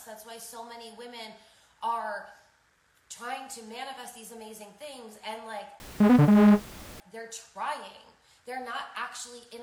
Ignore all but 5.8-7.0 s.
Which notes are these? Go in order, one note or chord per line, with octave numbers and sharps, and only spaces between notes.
G#3
B3
D3
G#3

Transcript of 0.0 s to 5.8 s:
That's why so many women are trying to manifest these amazing things and like